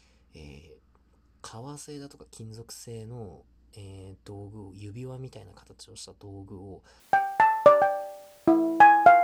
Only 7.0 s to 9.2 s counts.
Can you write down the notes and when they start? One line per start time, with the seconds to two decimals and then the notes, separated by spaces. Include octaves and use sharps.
7.13 G5
7.40 A5
7.66 D5
7.82 G5
8.48 E4
8.80 G#5
9.06 F5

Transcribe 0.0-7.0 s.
えー、革製だとか金属製の、えー、道具を、指輪みたいな形をした道具を